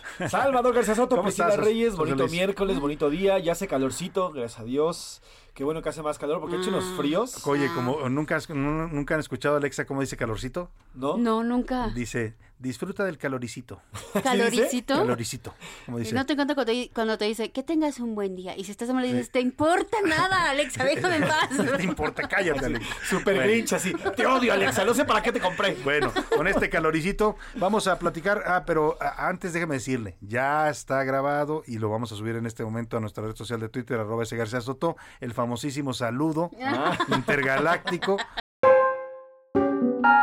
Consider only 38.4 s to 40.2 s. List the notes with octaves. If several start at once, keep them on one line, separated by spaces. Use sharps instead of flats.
C5 G#5 C6
C#4 G4
B3
G#5 A#5 F6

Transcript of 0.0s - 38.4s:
Salvador García Soto, Priscila Reyes, bonito miércoles, bonito día, ya hace calorcito, gracias a Dios. Qué bueno que hace más calor porque ha hecho unos Mm. fríos. Oye, como nunca, has- nu- nunca han escuchado a Alexa cómo dice calorcito. ¿No? No, nunca. Dice, disfruta del caloricito. ¿Caloricito? Caloricito, como dice. No te cuenta cuando te, cuando te dice que tengas un buen día. Y si estás mal, dices, te importa nada, Alexa, déjame en paz. No te importa, cállate, Alexa. Super Bueno. grinch así. Te odio, Alexa, no sé para qué te compré. Bueno, con este caloricito vamos a platicar. Ah, pero a- antes déjeme decirle, ya está grabado y lo vamos a subir en este momento a nuestra red social de Twitter, arroba ese García Soto, el famosísimo saludo Ah. intergaláctico